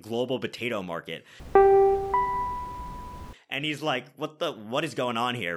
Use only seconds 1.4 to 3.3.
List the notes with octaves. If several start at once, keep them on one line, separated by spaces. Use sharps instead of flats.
G4
B5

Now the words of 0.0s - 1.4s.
global potato market.